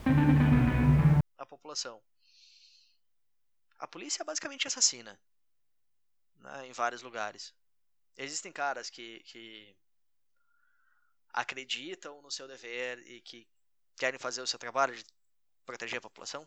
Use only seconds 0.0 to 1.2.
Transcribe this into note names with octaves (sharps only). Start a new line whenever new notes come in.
D2 D3 C4
D4
C4
A3
B3
C2 B2 B3
B3
D3
D3 E3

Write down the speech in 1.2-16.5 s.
a população. A polícia é basicamente assassina né, em vários lugares. Existem caras que, que acreditam no seu dever e que querem fazer o seu trabalho de proteger a população?